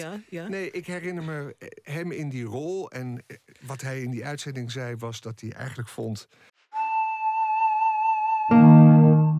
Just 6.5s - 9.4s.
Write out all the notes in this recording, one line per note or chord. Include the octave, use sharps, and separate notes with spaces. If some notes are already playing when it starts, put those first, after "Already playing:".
A5
D#3 A#3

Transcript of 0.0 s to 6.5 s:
Ja, ja. Nee, ik herinner me hem in die rol. En wat hij in die uitzending zei was dat hij eigenlijk vond...